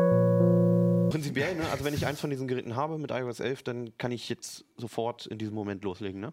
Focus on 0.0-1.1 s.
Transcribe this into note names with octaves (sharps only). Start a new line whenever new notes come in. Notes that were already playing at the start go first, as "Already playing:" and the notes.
Already playing: F3 B4 C#5
A#2
F3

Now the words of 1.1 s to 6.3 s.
prinzipiell, ne, also wenn ich eins von diesen Geräten habe mit iOS 11, dann kann ich jetzt sofort in diesem Moment loslegen, ne?